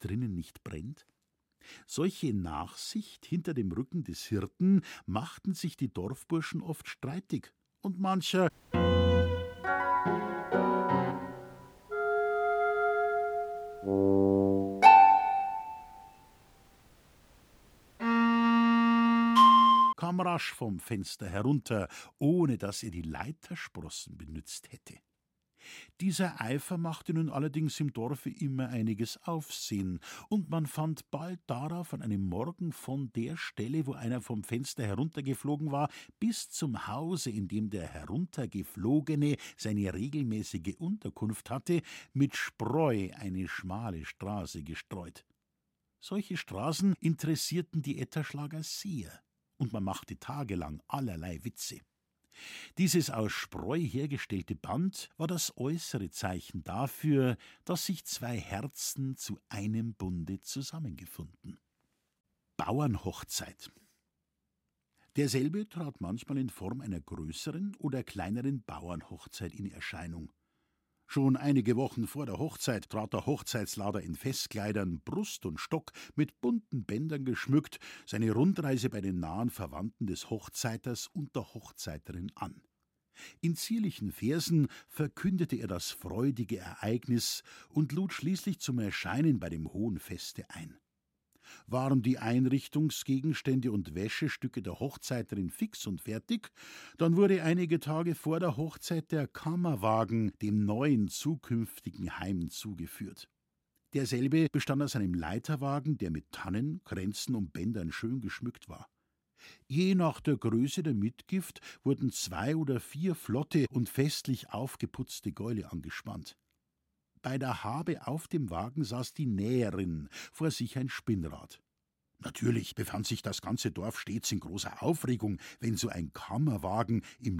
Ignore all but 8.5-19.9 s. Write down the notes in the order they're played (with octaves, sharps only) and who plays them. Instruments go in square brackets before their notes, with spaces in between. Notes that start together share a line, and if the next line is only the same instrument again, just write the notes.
[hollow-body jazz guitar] B1 A#2 F3 [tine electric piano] F2 [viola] B4
[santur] C#4 F#4
B5
[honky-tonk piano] F3 G#3 F#4
[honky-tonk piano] F#3 B3 A#4 [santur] G3 C#4 F#5
[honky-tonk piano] F#2 C3 F#3 [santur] A#5
[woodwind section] G#4 F5
[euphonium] G2
[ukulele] F#5 G5 A5
[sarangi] A#3
[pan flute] C6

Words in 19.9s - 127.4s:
kam rasch vom Fenster herunter, ohne dass er die Leitersprossen benützt hätte. Dieser Eifer machte nun allerdings im Dorfe immer einiges Aufsehen, und man fand bald darauf an einem Morgen von der Stelle, wo einer vom Fenster heruntergeflogen war, bis zum Hause, in dem der Heruntergeflogene seine regelmäßige Unterkunft hatte, mit Spreu eine schmale Straße gestreut. Solche Straßen interessierten die Etterschlager sehr, und man machte tagelang allerlei Witze. Dieses aus Spreu hergestellte Band war das äußere Zeichen dafür, dass sich zwei Herzen zu einem Bunde zusammengefunden. Bauernhochzeit. Derselbe trat manchmal in Form einer größeren oder kleineren Bauernhochzeit in Erscheinung. Schon einige Wochen vor der Hochzeit trat der Hochzeitslader in Festkleidern, Brust und Stock mit bunten Bändern geschmückt seine Rundreise bei den nahen Verwandten des Hochzeiters und der Hochzeiterin an. In zierlichen Versen verkündete er das freudige Ereignis und lud schließlich zum Erscheinen bei dem hohen Feste ein. Waren die Einrichtungsgegenstände und Wäschestücke der Hochzeiterin fix und fertig, dann wurde einige Tage vor der Hochzeit der Kammerwagen dem neuen zukünftigen Heim zugeführt. Derselbe bestand aus einem Leiterwagen, der mit Tannen, Kränzen und Bändern schön geschmückt war. Je nach der Größe der Mitgift wurden zwei oder vier flotte und festlich aufgeputzte Gäule angespannt. Bei der Habe auf dem Wagen saß die Näherin, vor sich ein Spinnrad. Natürlich befand sich das ganze Dorf stets in großer Aufregung, wenn so ein Kammerwagen im